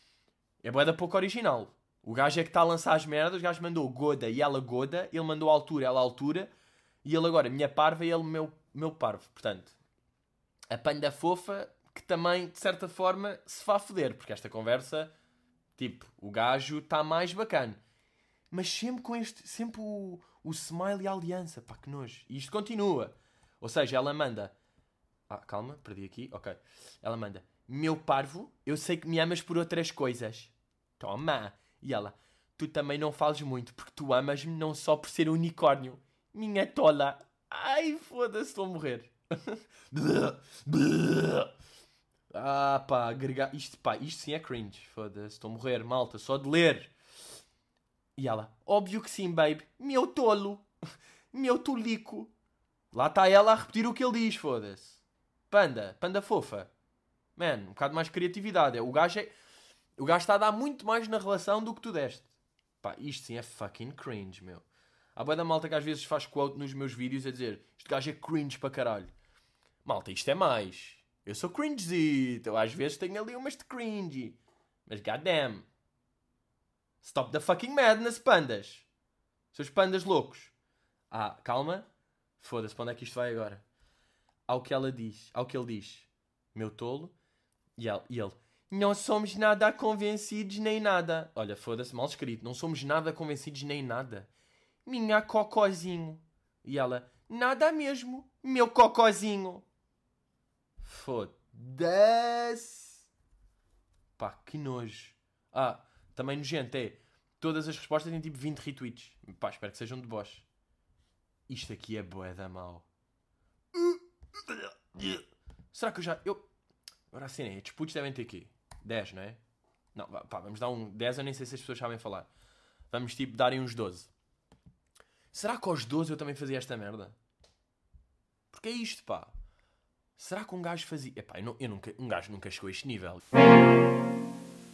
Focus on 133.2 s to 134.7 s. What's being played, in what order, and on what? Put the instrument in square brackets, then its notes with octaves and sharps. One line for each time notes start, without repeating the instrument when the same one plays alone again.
[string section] C3 F3 A#3 C#4 F4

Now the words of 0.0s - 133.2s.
é boeda pouco original. O gajo é que está a lançar as merdas, o gajo mandou goda e ela goda, ele mandou altura, ela altura, e ele agora, minha parva e ele meu, meu parvo. Portanto, a panda fofa que também, de certa forma, se vá foder, porque esta conversa Tipo, o gajo está mais bacana. mas sempre com este, sempre o, o smile e a aliança, pá, que nojo. E isto continua. Ou seja, ela manda, ah, calma, perdi aqui, ok. Ela manda, meu parvo, eu sei que me amas por outras coisas. Toma! E ela, tu também não fales muito, porque tu amas-me não só por ser unicórnio. Minha tola. Ai, foda-se, estou a morrer. ah, pá, agregar. Isto, pá, isto sim é cringe. Foda-se, estou a morrer, malta, só de ler. E ela, óbvio que sim, babe. Meu tolo. Meu tolico. Lá está ela a repetir o que ele diz, foda-se. Panda, panda fofa. Man, um bocado mais criatividade. O gajo é. O gajo está a dar muito mais na relação do que tu deste. Pá, isto sim é fucking cringe, meu. Há boa da malta que às vezes faz quote nos meus vídeos a dizer este gajo é cringe para caralho. Malta, isto é mais. Eu sou cringezito. Eu às vezes tenho ali umas de cringe. Mas goddamn. Stop the fucking madness, pandas. Seus pandas loucos. Ah, calma. Foda-se, para onde é que isto vai agora? Ao que ela diz, ao que ele diz. Meu tolo. E ele, e ele não somos nada convencidos nem nada. Olha, foda-se, mal escrito. Não somos nada convencidos nem nada. Minha cocózinho. E ela, nada mesmo, meu cocózinho. Foda-se. Pá, que nojo. Ah, também nojento é. Todas as respostas têm tipo 20 retweets. Pá, espero que sejam de Bosch. Isto aqui é boé da mal. Será que eu já. Eu... Agora assim, estes putos devem ter aqui. 10, não é? Não, pá, vamos dar um 10, eu nem sei se as pessoas sabem falar. Vamos tipo darem uns 12. Será que aos 12 eu também fazia esta merda? Porque é isto, pá. Será que um gajo fazia. Epá, eu, não, eu nunca, um gajo nunca chegou a este nível.